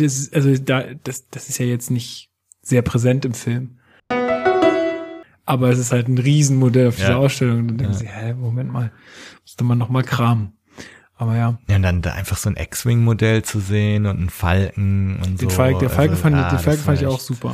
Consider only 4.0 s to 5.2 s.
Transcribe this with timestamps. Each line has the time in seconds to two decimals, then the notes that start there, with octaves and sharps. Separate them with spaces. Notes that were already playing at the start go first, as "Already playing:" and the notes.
4.10 B3
4.28 E5
4.45 F#4
4.62 E4